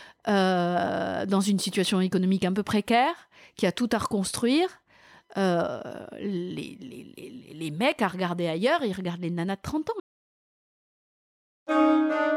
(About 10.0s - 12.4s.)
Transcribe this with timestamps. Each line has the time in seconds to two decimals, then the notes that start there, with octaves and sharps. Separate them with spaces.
11.69 C#4 D#4
12.10 D4 D#4